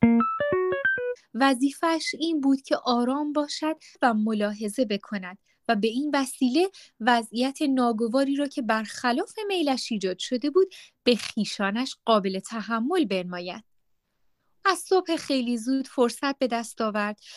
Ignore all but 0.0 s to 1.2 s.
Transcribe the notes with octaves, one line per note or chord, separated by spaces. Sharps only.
A#3
E6
D5
F#4
C#5
G6
B4